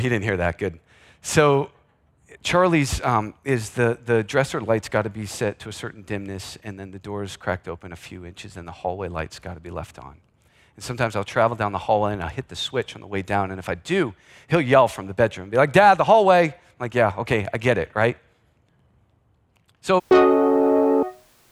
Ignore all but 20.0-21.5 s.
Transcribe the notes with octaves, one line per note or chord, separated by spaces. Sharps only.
C#4 F#4 A4 D#5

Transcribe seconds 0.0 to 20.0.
he didn't hear that. Good. So Charlie's um, is the, the dresser light's got to be set to a certain dimness, and then the doors cracked open a few inches, and the hallway light's got to be left on. And sometimes I'll travel down the hallway and I'll hit the switch on the way down, and if I do, he'll yell from the bedroom, be like, Dad, the hallway. I'm like, yeah, okay, I get it, right? So